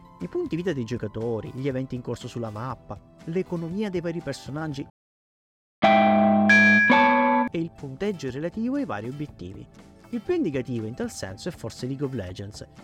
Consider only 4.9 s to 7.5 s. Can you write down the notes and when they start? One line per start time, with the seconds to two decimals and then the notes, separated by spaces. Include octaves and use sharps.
5.83 G#2 E5 G5
6.49 G#6 D7
6.90 B3 C#5 A5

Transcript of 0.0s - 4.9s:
I punti vita dei giocatori, gli eventi in corso sulla mappa, l'economia dei vari personaggi